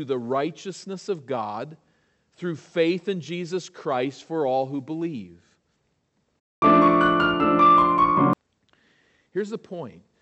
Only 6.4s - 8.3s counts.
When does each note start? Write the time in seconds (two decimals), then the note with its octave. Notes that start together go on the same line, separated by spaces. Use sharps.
6.62 F3 A3 D4 D6
6.82 C#6
7.01 F#6
7.20 F6
7.40 F3 A3 D4 E6
7.59 D6
7.78 C6
7.98 C#6
8.17 C#3 F#3 A#3 D4 C6